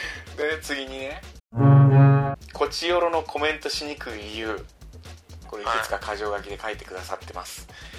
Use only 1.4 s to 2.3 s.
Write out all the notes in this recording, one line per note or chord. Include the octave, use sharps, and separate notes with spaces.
A#2 C#3
C#3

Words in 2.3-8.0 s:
「こちよろのコメントしにくい理由」これいくつか箇条書きで書いてくださってます、